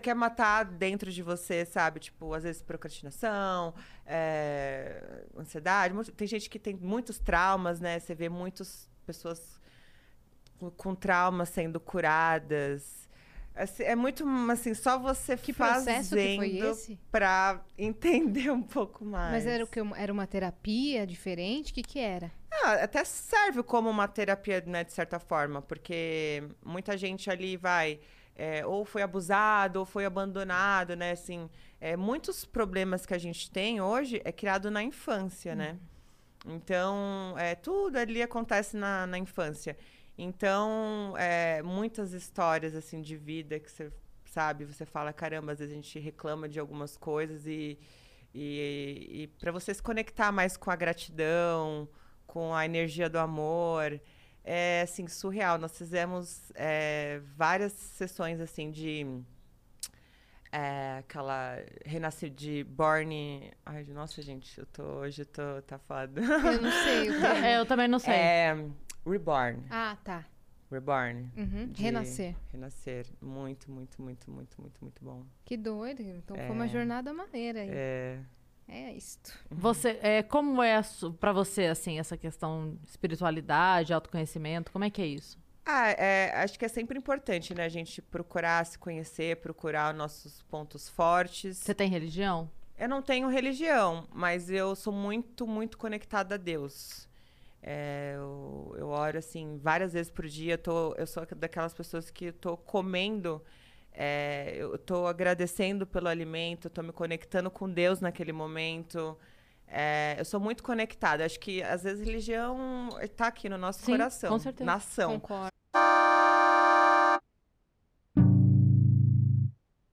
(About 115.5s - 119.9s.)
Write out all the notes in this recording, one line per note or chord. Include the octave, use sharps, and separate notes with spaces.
D#4 F4 D5 G5
G#2 C3 F#3 D4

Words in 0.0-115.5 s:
quer matar dentro de você, sabe? Tipo, às vezes procrastinação, é, ansiedade. Tem gente que tem muitos traumas, né? Você vê muitas pessoas com, traumas sendo curadas. Assim, é muito, assim, só você Que fazendo pra entender um pouco mais. Mas era o que? Era uma terapia diferente? O que que era? Ah, até serve como uma terapia, né, de certa forma, porque muita gente ali vai. É, ou foi abusado, ou foi abandonado, né? Assim, é, muitos problemas que a gente tem hoje é criado na infância, né? Então, é, tudo ali acontece na, na infância. Então, é, muitas histórias, assim, de vida que você sabe, você fala, caramba, às vezes a gente reclama de algumas coisas e, e, e para você se conectar mais com a gratidão, com a energia do amor, é, assim, surreal. Nós fizemos é, várias sessões, assim, de... é, aquela renascer de Born. Ai, nossa, gente, eu tô hoje eu tô tá foda. Eu não sei. o termo. É, eu também não sei. É, Reborn. Ah, tá. Reborn. Uhum. de Renascer. Renascer. Muito, muito, muito, muito, muito, muito bom. Que doido. Então foi uma jornada maneira aí. É, É, isto. Você, é, como é a su- pra você, assim, essa questão de espiritualidade, autoconhecimento? Como é que é isso? Ah, é, acho que é sempre importante, né? A gente procurar se conhecer, procurar os nossos pontos fortes. Você tem religião? Eu não tenho religião, mas eu sou muito, muito conectada a Deus. É, eu, eu oro, assim, várias vezes por dia. Eu, tô, eu sou daquelas pessoas que eu tô comendo é, eu tô agradecendo pelo alimento, tô me conectando com Deus naquele momento. É, eu sou muito conectada. Acho que às vezes religião está aqui no nosso Sim, coração, com certeza. nação. Concordo.